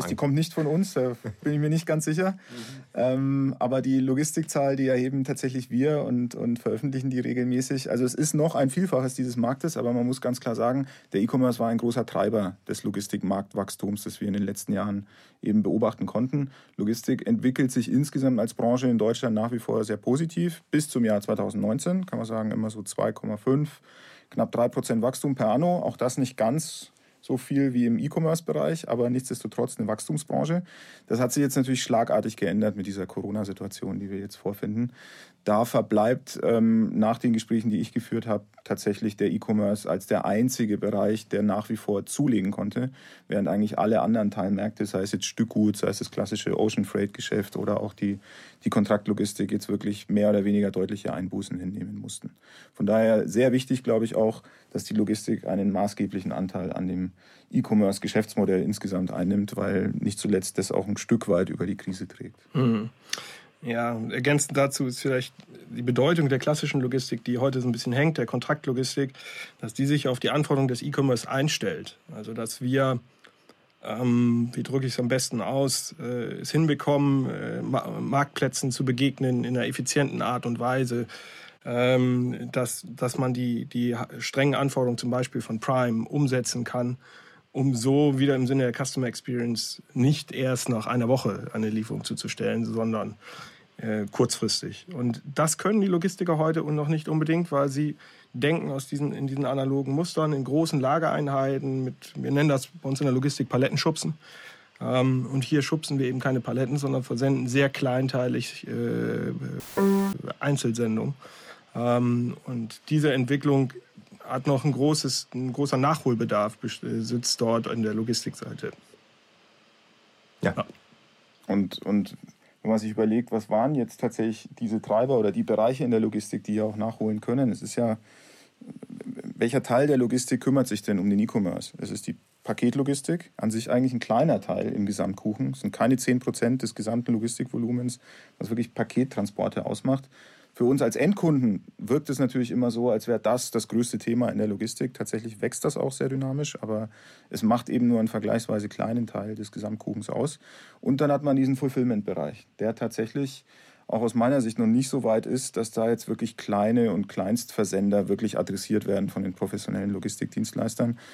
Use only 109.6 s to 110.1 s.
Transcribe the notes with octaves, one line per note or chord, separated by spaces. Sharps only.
G3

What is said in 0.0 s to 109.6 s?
ist, die kommt nicht von uns, da bin ich mir nicht ganz sicher. Mhm. Ähm, aber die Logistikzahl, die erheben tatsächlich wir und, und veröffentlichen die regelmäßig. Also es ist noch ein Vielfaches dieses Marktes, aber man muss ganz klar sagen, der E-Commerce war ein großer Treiber des Logistikmarktwachstums, das wir in den letzten Jahren eben beobachten konnten. Logistik entwickelt sich insgesamt als Branche in Deutschland nach wie vor sehr positiv. Bis zum Jahr 2019 kann man sagen immer so 2,5 knapp 3% Wachstum per anno. Auch das nicht ganz so viel wie im E-Commerce-Bereich, aber nichtsdestotrotz eine Wachstumsbranche. Das hat sich jetzt natürlich schlagartig geändert mit dieser Corona-Situation, die wir jetzt vorfinden. Da verbleibt ähm, nach den Gesprächen, die ich geführt habe, tatsächlich der E-Commerce als der einzige Bereich, der nach wie vor zulegen konnte, während eigentlich alle anderen Teilmärkte, sei es jetzt Stückgut, sei es das klassische Ocean Freight Geschäft oder auch die, die Kontraktlogistik, jetzt wirklich mehr oder weniger deutliche Einbußen hinnehmen mussten. Von daher sehr wichtig, glaube ich, auch, dass die Logistik einen maßgeblichen Anteil an dem E-Commerce Geschäftsmodell insgesamt einnimmt, weil nicht zuletzt das auch ein Stück weit über die Krise trägt. Mhm. Ja, ergänzend dazu ist vielleicht die Bedeutung der klassischen Logistik, die heute so ein bisschen hängt, der Kontraktlogistik, dass die sich auf die Anforderungen des E-Commerce einstellt. Also dass wir, ähm, wie drücke ich es am besten aus, äh, es hinbekommen, äh, Marktplätzen zu begegnen in einer effizienten Art und Weise, ähm, dass, dass man die, die strengen Anforderungen zum Beispiel von Prime umsetzen kann um so wieder im Sinne der Customer Experience nicht erst nach einer Woche eine Lieferung zuzustellen, sondern äh, kurzfristig. Und das können die Logistiker heute und noch nicht unbedingt, weil sie denken aus diesen, in diesen analogen Mustern, in großen Lagereinheiten, mit, wir nennen das bei uns in der Logistik Palettenschubsen. Ähm, und hier schubsen wir eben keine Paletten, sondern versenden sehr kleinteilig äh,